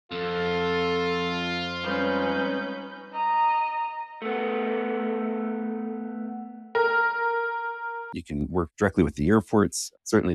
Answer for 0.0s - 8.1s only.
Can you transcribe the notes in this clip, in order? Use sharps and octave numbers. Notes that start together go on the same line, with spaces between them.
F2 F4 A4
G3 G#3 C#4 D#4 B4 G6
D#5 A#5
A3 B3
A#4